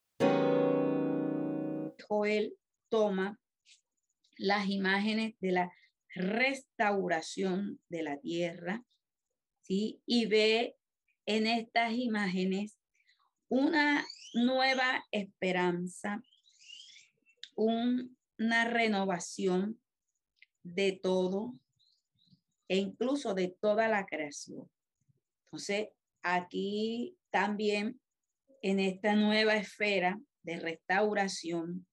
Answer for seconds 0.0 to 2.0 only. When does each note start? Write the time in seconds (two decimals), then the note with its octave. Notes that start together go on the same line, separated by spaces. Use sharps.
0.20 D#3 F#3 G#3 B3 C#4 G4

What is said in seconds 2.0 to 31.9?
Joel toma las imágenes de la restauración de la tierra, ¿sí? Y ve en estas imágenes una nueva esperanza, una renovación de todo e incluso de toda la creación. Entonces, aquí también en esta nueva esfera de restauración